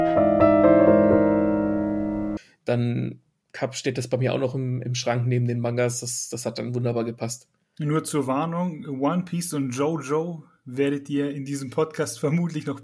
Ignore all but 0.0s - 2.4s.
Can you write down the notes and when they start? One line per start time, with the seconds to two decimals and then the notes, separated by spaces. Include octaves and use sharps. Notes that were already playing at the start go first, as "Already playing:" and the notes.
Already playing: E3 D#5 F5
0.16 G#2 D5 E5
0.40 G#2 D5 E5
0.64 E3 C5 D5
0.80 C#5
0.87 G#2 A#4 C5
1.11 G#2 A#4 C5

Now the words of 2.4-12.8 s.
dann steht das bei mir auch noch im, im Schrank neben den Mangas, das, das hat dann wunderbar gepasst. Nur zur Warnung, One Piece und Jojo werdet ihr in diesem Podcast vermutlich noch ein